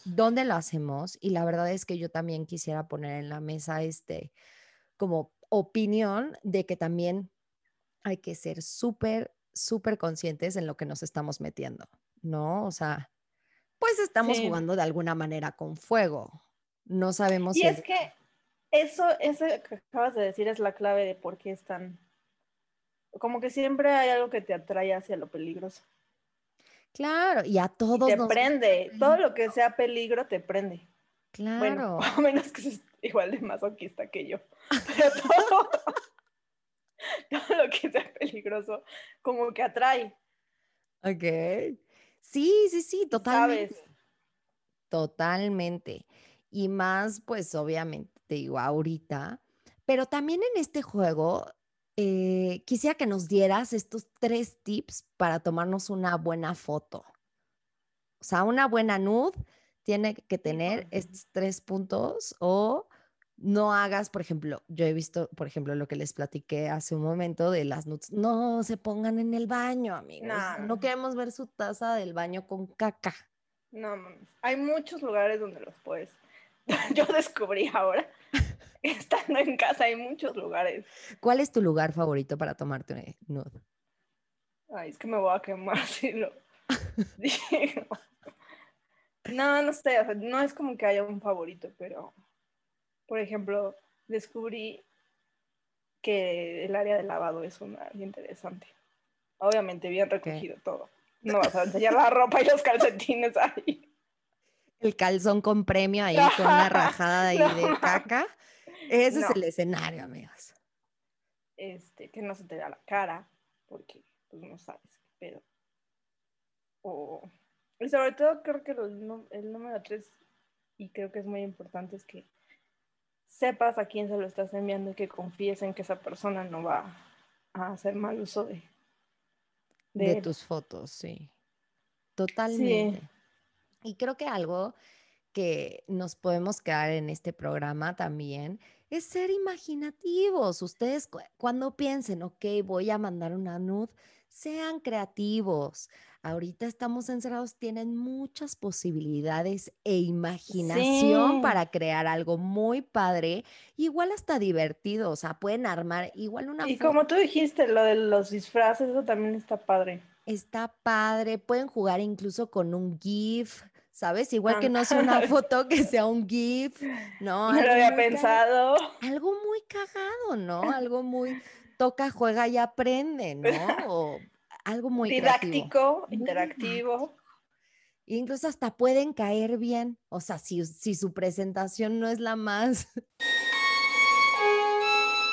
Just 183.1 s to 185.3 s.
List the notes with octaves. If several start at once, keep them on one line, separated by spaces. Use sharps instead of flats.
A#6
C#6
C#6
G#4
E6